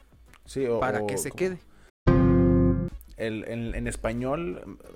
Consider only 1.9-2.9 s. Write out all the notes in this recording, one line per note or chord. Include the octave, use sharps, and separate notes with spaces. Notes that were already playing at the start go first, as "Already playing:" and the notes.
G1 C3 F3